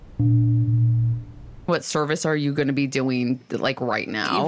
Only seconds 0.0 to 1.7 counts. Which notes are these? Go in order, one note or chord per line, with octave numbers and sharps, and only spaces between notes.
A#2 D4
A#2